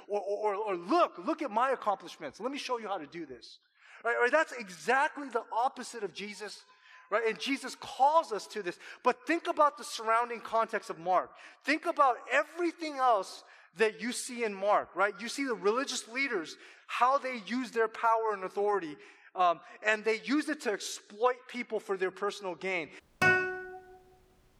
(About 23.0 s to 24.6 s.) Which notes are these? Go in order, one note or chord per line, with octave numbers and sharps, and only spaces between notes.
F#4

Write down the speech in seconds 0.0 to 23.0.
Or, or, or look, look at my accomplishments. Let me show you how to do this. Right? Or that's exactly the opposite of Jesus Right? And Jesus calls us to this. But think about the surrounding context of Mark. Think about everything else that you see in Mark, right? You see the religious leaders, how they use their power and authority. Um, and they use it to exploit people for their personal gain.